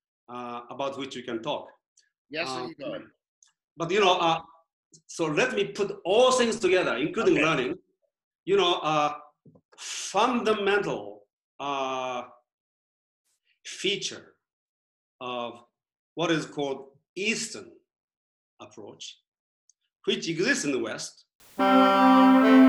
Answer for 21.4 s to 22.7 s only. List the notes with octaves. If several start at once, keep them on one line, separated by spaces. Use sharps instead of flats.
G3 C4
A3